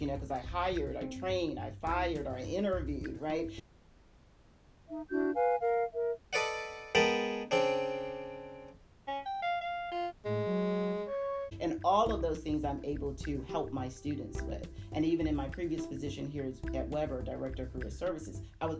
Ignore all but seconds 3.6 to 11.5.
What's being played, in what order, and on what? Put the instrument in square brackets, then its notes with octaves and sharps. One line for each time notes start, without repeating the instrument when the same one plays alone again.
[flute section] D#4 E5
D4 E4 F#4 G6
B4 F5 G#5
A#4 F5
A#4 E5
[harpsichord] A4 B4 D5 D#5 F#5
G#3 B3 A#4 G5 A5 B5
C#3 C4 D4
[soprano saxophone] C#4
G5
F5
F5
F4
[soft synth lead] A2 [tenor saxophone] G#3
[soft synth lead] F#3
C#5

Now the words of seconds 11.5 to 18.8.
And all of those things I'm able to help my students with. And even in my previous position here at Webber, Director of Career Services, I was